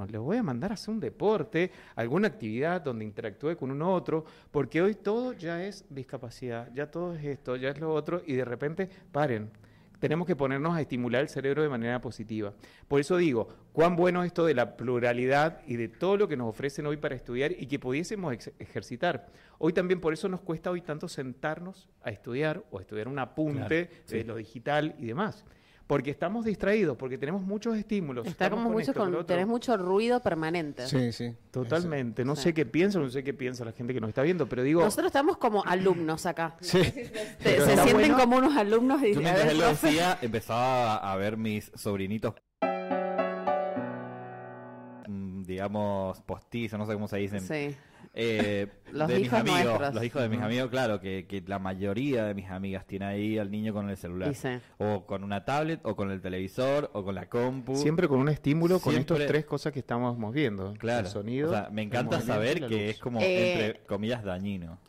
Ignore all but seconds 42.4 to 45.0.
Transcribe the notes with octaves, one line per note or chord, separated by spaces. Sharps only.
F#3 E5 G5
F#3 D5 F#5
F#3 C#5 E5
F#3 D5 F#5
B2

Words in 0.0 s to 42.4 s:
les voy a mandar a hacer un deporte, alguna actividad donde interactúe con uno otro, porque hoy todo ya es discapacidad, ya todo es esto, ya es lo otro y de repente paren tenemos que ponernos a estimular el cerebro de manera positiva. Por eso digo, cuán bueno esto de la pluralidad y de todo lo que nos ofrecen hoy para estudiar y que pudiésemos ex- ejercitar. Hoy también por eso nos cuesta hoy tanto sentarnos a estudiar o a estudiar un apunte Claro, de lo digital y demás. Porque estamos distraídos, porque tenemos muchos estímulos. Está estamos como con mucho esto, con tenés mucho ruido permanente. Sí, sí. Totalmente. No Sí. sé qué piensa, no sé qué piensa la gente que nos está viendo, pero digo... Nosotros estamos como alumnos acá. Sí. Se sienten bueno. como unos alumnos y Yo mientras ver, él lo decía, empezaba a ver mis sobrinitos,